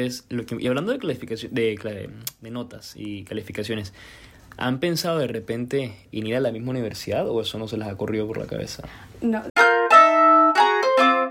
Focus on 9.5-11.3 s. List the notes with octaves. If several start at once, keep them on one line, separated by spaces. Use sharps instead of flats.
F4 A#4 D#6 G6
D#4 E5 A5
F#4 G#4 A#5
C5
C4 F4 D6